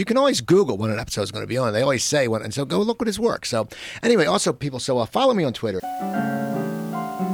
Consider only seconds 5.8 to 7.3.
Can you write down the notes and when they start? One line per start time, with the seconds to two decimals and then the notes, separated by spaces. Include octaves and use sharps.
5.82 C#4 F#5
5.99 G3 D4 E4
6.13 G#2 C#3 A3 C#4 F5 G6
6.52 E3 D4 G4 D#6
6.93 F5 F#5 A#5 C6
7.18 F#3 G3 E4